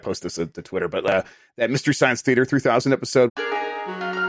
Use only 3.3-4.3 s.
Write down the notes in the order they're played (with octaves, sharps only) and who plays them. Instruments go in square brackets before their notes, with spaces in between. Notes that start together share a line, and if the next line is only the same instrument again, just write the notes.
[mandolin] D4 G#4 A#4
[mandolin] D#4 A#5 [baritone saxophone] G#4
[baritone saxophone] F#3
[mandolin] F4
A#5 F6